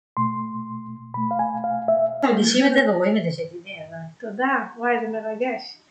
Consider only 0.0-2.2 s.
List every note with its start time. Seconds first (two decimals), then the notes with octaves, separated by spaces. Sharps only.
0.17 B2 A3 C6
1.14 B2 A3 B5
1.31 F5
1.39 G#5
1.64 F5
1.88 E5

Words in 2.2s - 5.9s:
מרגישים את זה ורואים את זה, שתדעי. תודה, וואי זה מרגש.